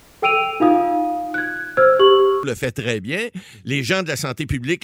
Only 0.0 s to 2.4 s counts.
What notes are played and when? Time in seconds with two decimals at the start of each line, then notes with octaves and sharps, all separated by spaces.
0.22 A4 G5 E6 D7 D#7 F7
0.60 D#4 F4 F5 D#6
1.34 F#6 G#6
1.77 C5 E6 F6 G#6
1.99 G4 C#6 F#7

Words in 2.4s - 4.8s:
le fait très bien, les gens de la santé publique